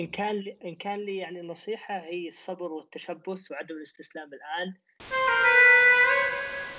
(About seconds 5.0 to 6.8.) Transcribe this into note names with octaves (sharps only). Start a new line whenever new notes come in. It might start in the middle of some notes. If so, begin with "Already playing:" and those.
C5
A#4
B4
C5
C#5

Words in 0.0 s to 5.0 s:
إن كان لي إن كان لي يعني نصيحة هي الصبر والتشبث وعدم الاستسلام الآن